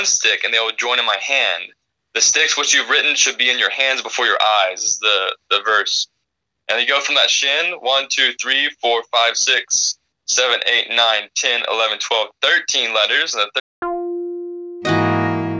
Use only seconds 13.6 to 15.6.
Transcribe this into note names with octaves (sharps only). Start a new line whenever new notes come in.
F4
G#2 E3 A#3 F#4 D#5